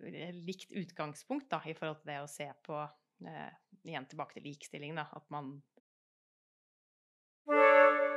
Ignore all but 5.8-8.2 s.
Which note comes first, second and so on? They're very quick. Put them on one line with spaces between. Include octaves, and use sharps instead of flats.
D4 A4 C#5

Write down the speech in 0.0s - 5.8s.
likt utgangspunkt da, i forhold til det å se på eh, Igjen tilbake til likestilling, da. At man